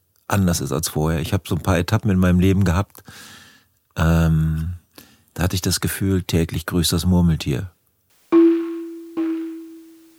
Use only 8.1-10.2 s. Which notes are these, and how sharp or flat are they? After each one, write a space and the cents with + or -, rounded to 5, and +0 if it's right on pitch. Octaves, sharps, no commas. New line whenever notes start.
E4 +20
E4 -15